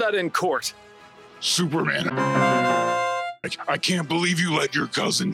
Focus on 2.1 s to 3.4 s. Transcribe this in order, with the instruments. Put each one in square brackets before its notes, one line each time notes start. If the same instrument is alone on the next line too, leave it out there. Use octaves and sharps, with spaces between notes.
[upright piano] C3
[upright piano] C#2 C#3 [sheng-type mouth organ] C5
[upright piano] C2 C3
[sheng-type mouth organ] F5
[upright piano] B1 B2
[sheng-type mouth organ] C5
[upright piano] A#1 A#2
[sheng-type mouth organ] F5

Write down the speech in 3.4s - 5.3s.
I, I can't believe you let your cousin